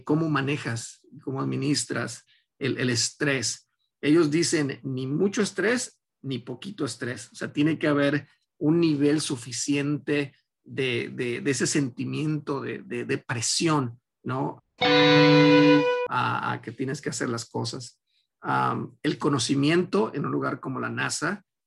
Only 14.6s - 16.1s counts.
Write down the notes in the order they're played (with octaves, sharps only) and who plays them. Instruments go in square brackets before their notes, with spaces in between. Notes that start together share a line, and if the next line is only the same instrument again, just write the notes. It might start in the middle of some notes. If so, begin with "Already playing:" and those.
[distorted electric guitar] D4 F#5 [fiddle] B4